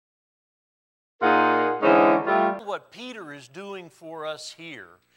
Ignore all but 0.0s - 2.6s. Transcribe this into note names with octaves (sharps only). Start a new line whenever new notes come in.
A#2 D#4 F4 G#4 A#4 F#5
D3 E3 G#3 C#4 D#4 C5
G3 A3 F4